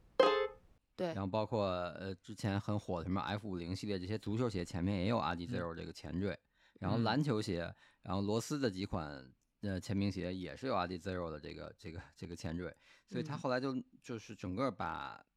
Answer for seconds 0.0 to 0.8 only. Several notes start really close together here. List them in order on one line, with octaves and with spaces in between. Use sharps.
C5 G#4 A4